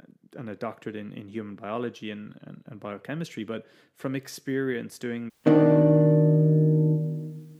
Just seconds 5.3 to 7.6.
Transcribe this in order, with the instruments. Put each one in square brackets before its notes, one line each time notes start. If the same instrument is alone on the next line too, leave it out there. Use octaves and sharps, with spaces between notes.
[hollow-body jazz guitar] B2 D#3 D4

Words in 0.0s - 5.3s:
and, a doctorate in, in human biology and, and, and, biochemistry, but from experience doing